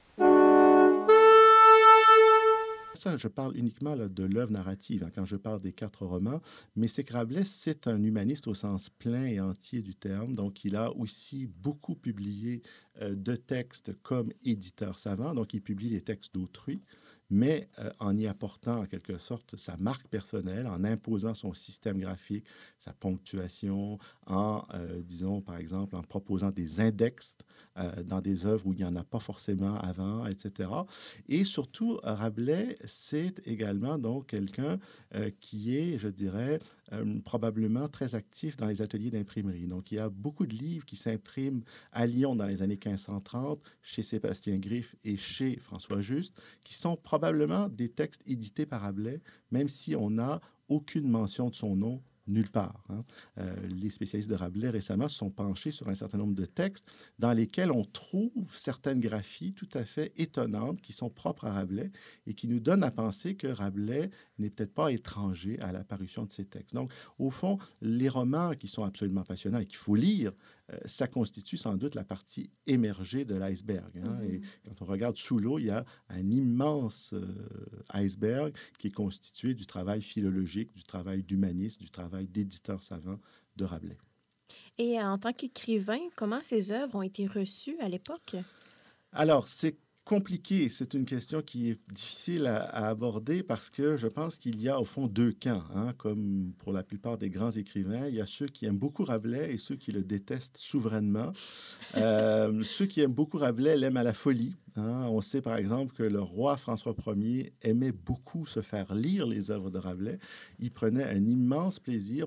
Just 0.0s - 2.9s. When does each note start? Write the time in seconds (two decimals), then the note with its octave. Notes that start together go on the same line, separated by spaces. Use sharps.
0.20 G#3 D4 F#4
1.09 A4